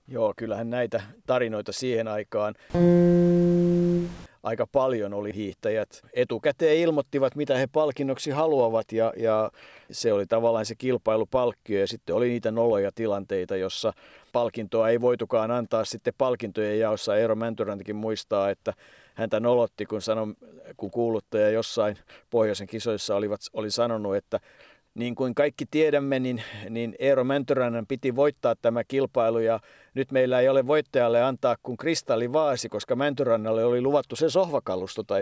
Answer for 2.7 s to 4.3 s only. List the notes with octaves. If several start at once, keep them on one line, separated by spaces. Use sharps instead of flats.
F3